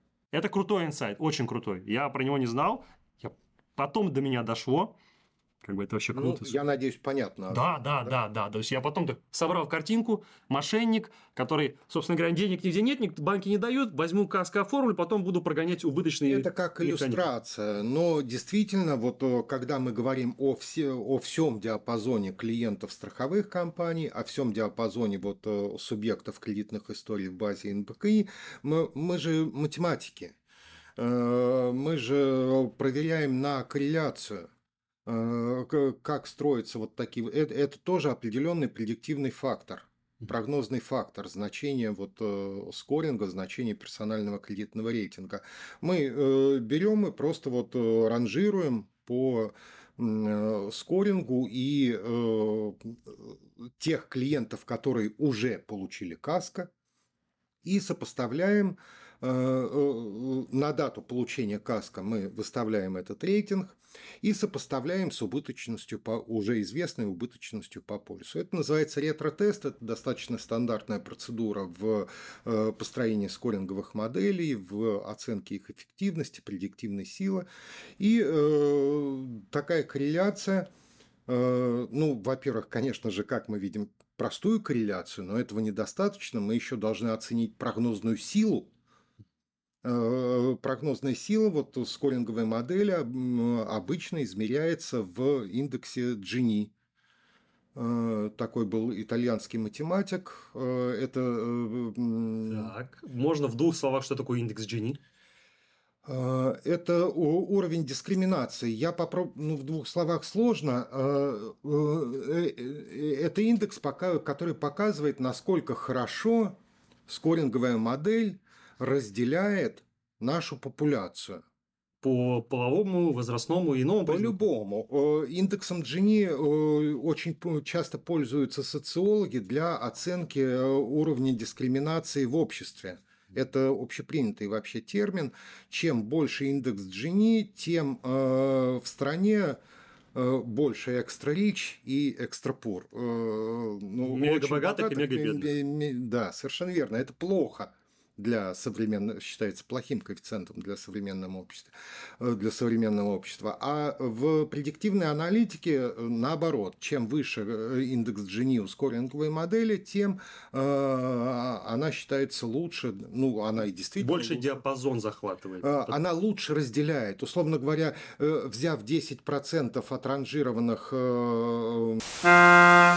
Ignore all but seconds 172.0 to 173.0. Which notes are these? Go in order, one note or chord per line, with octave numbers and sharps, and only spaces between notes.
F3